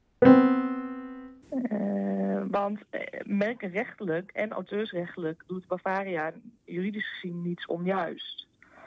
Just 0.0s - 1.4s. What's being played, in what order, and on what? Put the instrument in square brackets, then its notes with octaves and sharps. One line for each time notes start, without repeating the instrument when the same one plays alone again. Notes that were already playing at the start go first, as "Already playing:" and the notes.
[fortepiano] B3 C4